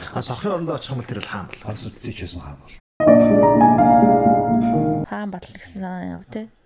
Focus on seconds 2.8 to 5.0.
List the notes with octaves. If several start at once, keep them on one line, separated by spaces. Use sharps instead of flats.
D#5
A#1 D5
G#3
A#5
A#1
G#5
A#1 F5
G#3
G#3
A#1
D#3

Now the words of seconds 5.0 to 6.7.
Хаан батал гэсэн юм тий.